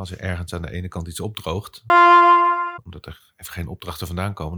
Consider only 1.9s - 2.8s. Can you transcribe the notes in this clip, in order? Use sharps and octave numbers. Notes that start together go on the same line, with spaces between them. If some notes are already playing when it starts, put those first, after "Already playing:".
Already playing: F4